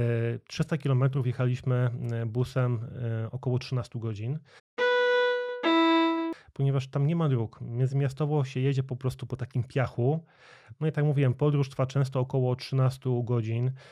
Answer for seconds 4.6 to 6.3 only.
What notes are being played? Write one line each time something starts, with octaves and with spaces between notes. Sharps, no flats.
B4
E4